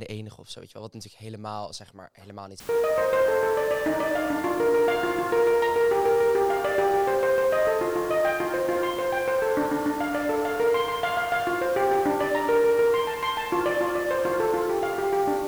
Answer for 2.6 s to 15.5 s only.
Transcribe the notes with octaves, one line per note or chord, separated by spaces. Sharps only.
A#4
D#5
C5
C5
A4
A4
D5
D5
D#4
D5
F5
D4
F4
A#4
A#4
F5
F4
F4
A#4
A#4
A#5
A#4
G4
A#4
A#4
G4
F5
D5
G4
G4
C5
C5
C5
D#5
A4
F4
F4
D#5
G5
F4
C5
F4
C6
C5
G5
C5
A4
D4
D4
D4
F5
D5
A4
F5
A#4
C6
C6
F5
F5
F5
F4
C5
G4
G4
D4
D5
A#5
A#4
A#4
A#4
C6
A5
C6
A5
F4
D5
F4
D5
C5
F4
A4
F4
G4
F5
G4
G4
D4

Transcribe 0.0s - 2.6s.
de enige of zo, weet je wel. Wat natuurlijk helemaal, zeg maar, helemaal niet